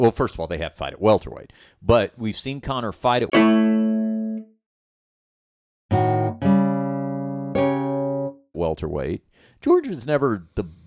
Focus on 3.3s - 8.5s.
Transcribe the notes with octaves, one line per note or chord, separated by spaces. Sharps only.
A3 E4 C#5
A2 D#3 F#4
C#3 G3
C#3 G4 C#5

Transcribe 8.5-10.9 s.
welterweight. George was never the